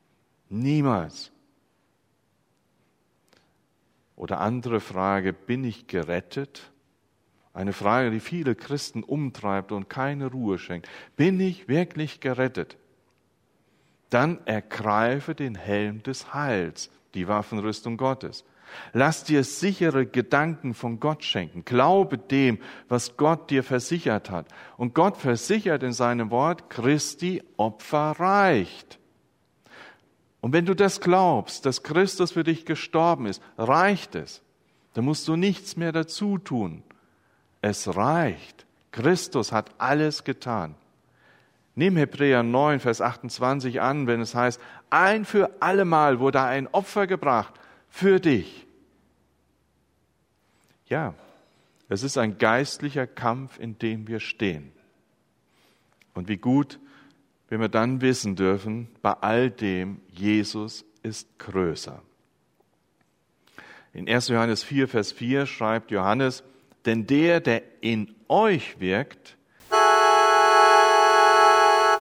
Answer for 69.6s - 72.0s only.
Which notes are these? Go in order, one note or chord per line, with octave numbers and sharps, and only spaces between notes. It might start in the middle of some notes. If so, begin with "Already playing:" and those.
F#4 G#4 A4 E5 G#5 F#6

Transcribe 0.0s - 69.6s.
Niemals. Oder andere Frage, bin ich gerettet? Eine Frage, die viele Christen umtreibt und keine Ruhe schenkt. Bin ich wirklich gerettet? Dann ergreife den Helm des Heils, die Waffenrüstung Gottes. Lass dir sichere Gedanken von Gott schenken. Glaube dem, was Gott dir versichert hat. Und Gott versichert in seinem Wort, Christi Opfer reicht. Und wenn du das glaubst, dass Christus für dich gestorben ist, reicht es. Dann musst du nichts mehr dazu tun. Es reicht. Christus hat alles getan. Nimm Hebräer 9, Vers 28 an, wenn es heißt, ein für allemal wurde ein Opfer gebracht für dich. Ja, es ist ein geistlicher Kampf, in dem wir stehen. Und wie gut, wenn wir dann wissen dürfen, bei all dem, Jesus ist größer. In 1. Johannes 4, Vers 4 schreibt Johannes, denn der, der in euch wirkt,